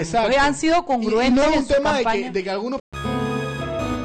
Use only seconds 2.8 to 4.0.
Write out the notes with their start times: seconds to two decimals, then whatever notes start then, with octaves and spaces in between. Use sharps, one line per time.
2.93 C#2 D#6 G#6
3.04 A3 B3 C4
3.58 F2 D#3 E5
3.79 G#1 E2 B3 D#4 D5 D#6